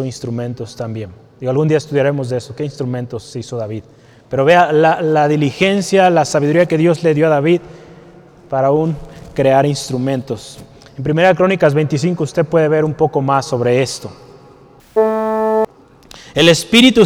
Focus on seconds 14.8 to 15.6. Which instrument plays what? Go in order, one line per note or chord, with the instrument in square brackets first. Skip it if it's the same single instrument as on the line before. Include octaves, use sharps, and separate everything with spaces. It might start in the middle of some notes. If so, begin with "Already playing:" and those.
[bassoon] A3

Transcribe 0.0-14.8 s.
instrumentos también. Y algún día estudiaremos de eso, qué instrumentos hizo David. Pero vea la, diligencia, la sabiduría que Dios le dio a David para aún crear instrumentos. En 1 Crónicas 25 usted puede ver un poco más sobre esto.